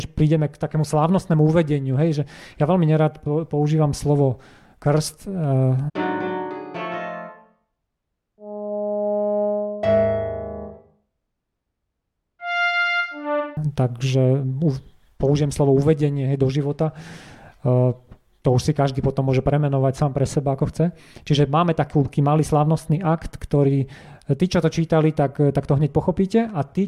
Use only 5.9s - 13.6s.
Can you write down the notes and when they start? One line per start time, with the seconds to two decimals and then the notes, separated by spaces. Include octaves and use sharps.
5.95 G#2 D3 F#3 D4
6.20 F#3 D4
6.51 G#4
6.74 F3 A3 A4 C#5
6.92 F4 D#5
8.41 G#3
9.83 D#2 G#2 E5
12.41 F5
13.13 D4